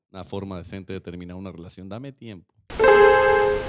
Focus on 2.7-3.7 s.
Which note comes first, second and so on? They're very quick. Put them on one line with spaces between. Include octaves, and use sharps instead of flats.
A4 C5 G#4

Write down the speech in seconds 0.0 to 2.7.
Una forma decente de terminar una relación. Dame tiempo.